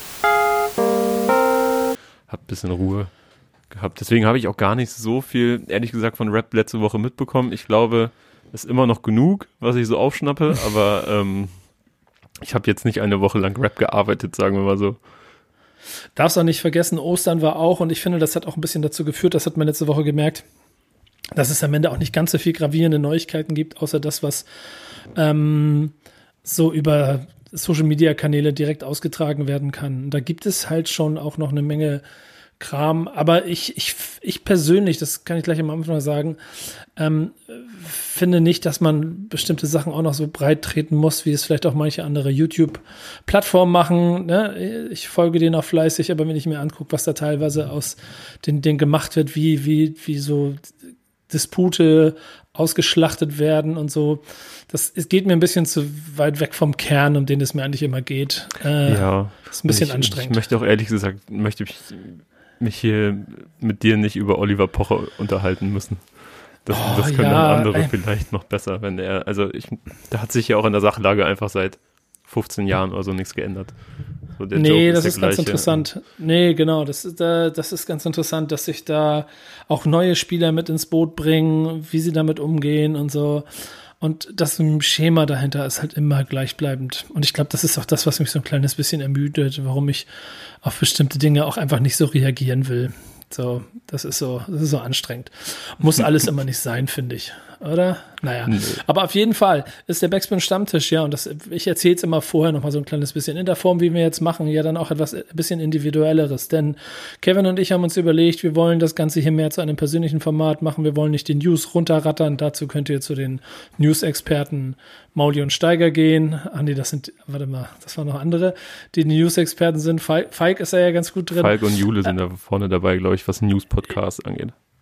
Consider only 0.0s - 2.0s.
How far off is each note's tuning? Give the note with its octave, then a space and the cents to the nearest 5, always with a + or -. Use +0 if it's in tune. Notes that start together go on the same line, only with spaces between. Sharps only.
G#4 +0 F5 +0
G3 +35 A#3 +0
C4 +0 A#4 -10